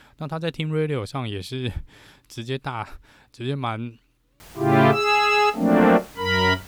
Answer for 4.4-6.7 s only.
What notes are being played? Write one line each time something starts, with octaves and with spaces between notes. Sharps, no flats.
A2 C#3 E4 F4 G4
G#4 E6
F3 F#3 A3 A#3 C4 D4
F#2 A#4 B5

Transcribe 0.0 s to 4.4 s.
那他在 Team Radio 上也是 直接大，直接蛮